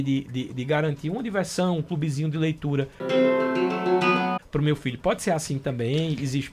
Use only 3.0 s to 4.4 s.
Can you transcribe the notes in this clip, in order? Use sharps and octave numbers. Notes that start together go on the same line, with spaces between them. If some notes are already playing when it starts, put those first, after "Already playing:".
Already playing: C3 E3 G3
A3 C4 C5
A3
A3
F#3
A3
F#3
F#3 B3 B4
B3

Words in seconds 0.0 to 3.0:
de, de, de garantir uma diversão, um clubezinho de leitura